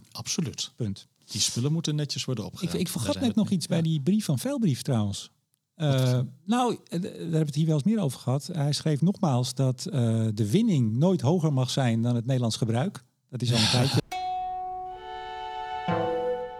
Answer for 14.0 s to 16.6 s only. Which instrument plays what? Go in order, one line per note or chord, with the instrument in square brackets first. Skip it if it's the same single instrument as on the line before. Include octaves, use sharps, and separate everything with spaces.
[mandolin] F#4
[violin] A4 F#5
[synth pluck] A2 F3 [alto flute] B4